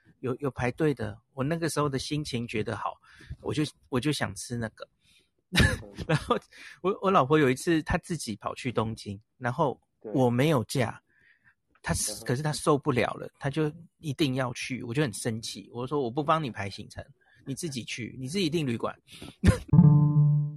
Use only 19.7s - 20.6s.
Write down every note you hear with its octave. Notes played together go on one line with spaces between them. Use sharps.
D3
F3
D3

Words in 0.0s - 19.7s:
有有排队的，我那个时候的心情觉得好，我就我就想吃那个。然后我我老婆有一次她自己跑去东京，然后我没有假，她可是她受不了了，她就一定要去，我就很生气，我说我不帮你排行程，你自己去，你自己订旅馆。